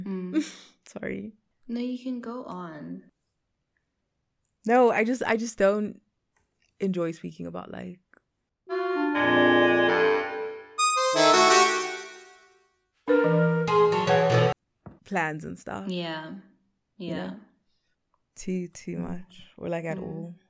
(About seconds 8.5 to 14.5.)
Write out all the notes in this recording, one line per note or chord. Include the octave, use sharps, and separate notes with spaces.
F4 F#4
D4
F2 A#2 G#3 D5
G2 A4
D#6
C5
D#3 E4 A4
A3 F#4
F#4 G4
D4 A#4 B4
E3
G#4 C6
F#3 A5
E3 G#4 C#5 F#5
B2 E3 F3 A4